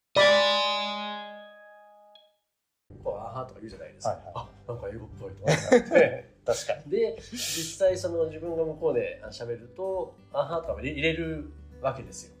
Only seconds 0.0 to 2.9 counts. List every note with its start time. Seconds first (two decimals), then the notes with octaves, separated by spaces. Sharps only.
0.17 D5 D#5 G#5 B5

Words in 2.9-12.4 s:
向こうは「あは」とか言うじゃないですか、はいはい。あなんか英語っぽいとか。って確かに。で実際その自分が向こうで喋ると「あは」とかも入れるわけですよ。